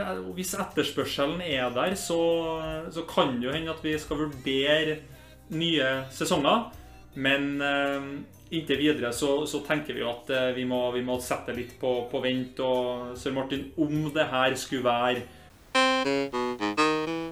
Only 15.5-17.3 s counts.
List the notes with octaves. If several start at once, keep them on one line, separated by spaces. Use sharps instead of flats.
C4
C#3
B2
G#2
D#3
E3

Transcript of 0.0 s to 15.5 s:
Hvis etterspørselen er der, så, så kan det jo hende at vi skal vurdere nye sesonger. Men eh, inntil videre så, så, tenker vi jo at eh, vi, må, vi, må, sette litt på, på vent. Og Sir Martin, om det her skulle være